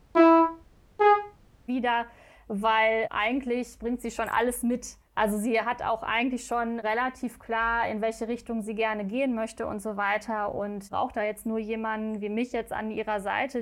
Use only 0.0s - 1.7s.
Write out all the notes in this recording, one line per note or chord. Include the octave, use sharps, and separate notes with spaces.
E4
G#4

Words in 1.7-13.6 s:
wieder, weil eigentlich bringt sie schon alles mit. Also sie hat auch eigentlich schon relativ klar, in welche Richtung sie gerne gehen möchte und so weiter und braucht da jetzt nur jemanden wie mich jetzt an ihrer Seite,